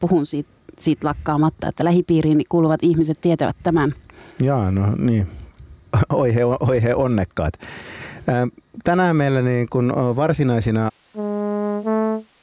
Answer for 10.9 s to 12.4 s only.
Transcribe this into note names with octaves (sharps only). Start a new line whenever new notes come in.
G#3
A3